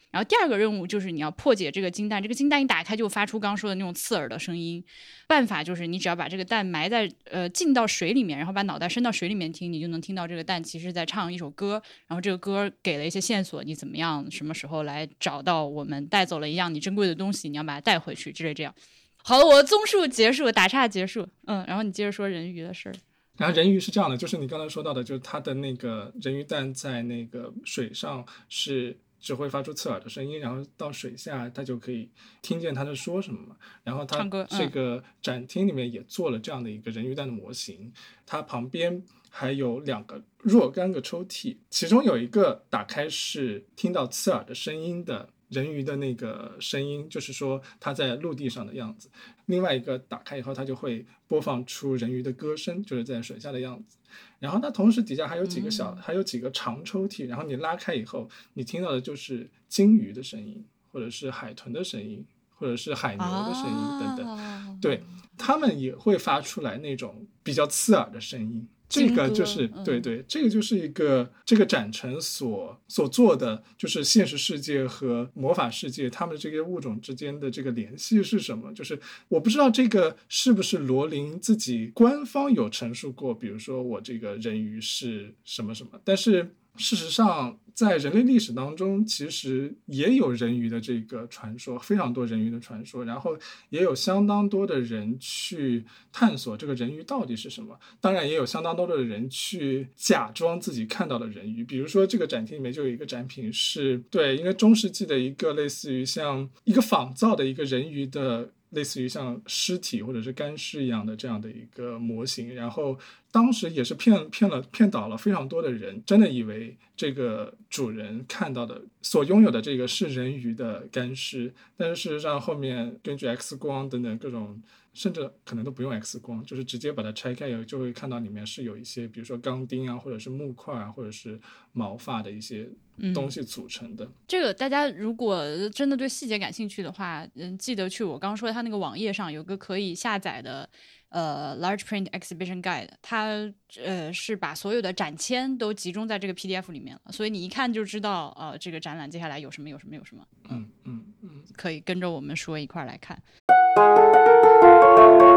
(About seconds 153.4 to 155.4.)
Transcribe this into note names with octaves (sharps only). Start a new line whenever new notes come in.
F#5
G#3
A4
F#5
A#4
A4
F4
C#5
A3
C#5